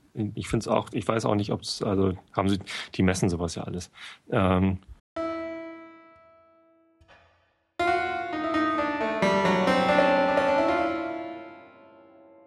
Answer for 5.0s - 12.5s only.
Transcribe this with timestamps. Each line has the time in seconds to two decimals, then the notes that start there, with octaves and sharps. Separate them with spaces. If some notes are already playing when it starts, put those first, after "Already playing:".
5.16 E4
7.79 F4
7.87 F#4
8.33 D#4
8.44 E4
8.54 D#4
8.78 D4
9.01 A3
9.22 G3
9.45 F#3
9.67 C4
9.88 D4
9.98 C#4
10.28 D4
10.37 C#4
10.48 D4
10.58 E4
10.68 F4
10.78 E4